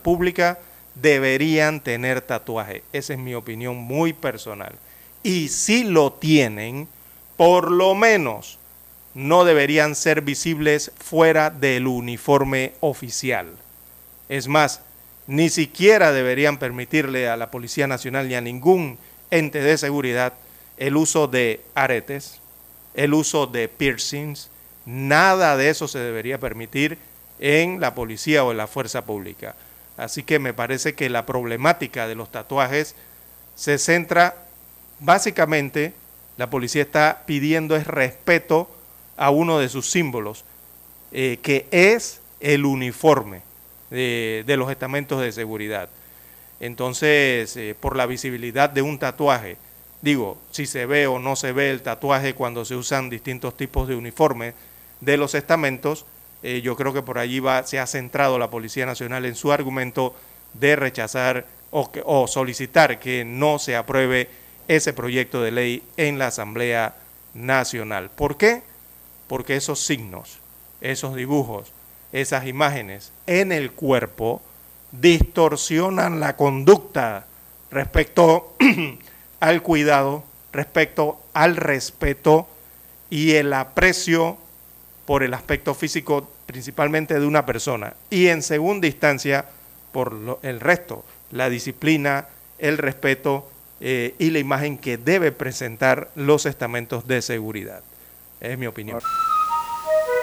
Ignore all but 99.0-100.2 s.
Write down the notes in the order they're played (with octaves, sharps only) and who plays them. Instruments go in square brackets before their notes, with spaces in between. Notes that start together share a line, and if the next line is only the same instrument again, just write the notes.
[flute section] E6
D#6
A#5
D#5
B4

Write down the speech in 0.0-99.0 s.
pública deberían tener tatuaje. Esa es mi opinión muy personal. Y si lo tienen, por lo menos no deberían ser visibles fuera del uniforme oficial. Es más, ni siquiera deberían permitirle a la Policía Nacional ni a ningún ente de seguridad el uso de aretes, el uso de piercings, nada de eso se debería permitir en la policía o en la fuerza pública. Así que me parece que la problemática de los tatuajes se centra básicamente la policía está pidiendo es respeto a uno de sus símbolos, eh, que es el uniforme de, los estamentos de seguridad. Entonces, eh, por la visibilidad de un tatuaje, digo, si se ve o no se ve el tatuaje cuando se usan distintos tipos de uniformes de los estamentos, eh, yo creo que por allí va, se ha centrado la Policía Nacional en su argumento de rechazar o, o solicitar que no se apruebe ese proyecto de ley en la Asamblea Nacional. ¿Por qué? Porque esos signos, esos dibujos, esas imágenes en el cuerpo distorsionan la conducta respecto al cuidado, respecto al respeto y el aprecio por el aspecto físico principalmente de una persona y en segunda instancia por el resto, la disciplina, el respeto eh, y la imagen que debe presentar los estamentos de seguridad. Es mi opinión.